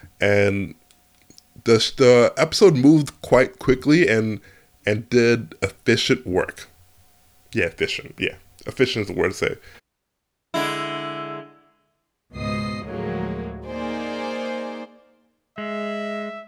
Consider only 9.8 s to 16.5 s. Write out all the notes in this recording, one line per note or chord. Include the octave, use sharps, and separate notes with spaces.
D3 G#3 E4
C#2 G#2 B2 D#5 D#6 C7
D2 A2 F3 F#3 G#3 A#3
A#3 D#4 G#4 C5 D5
G#3 E5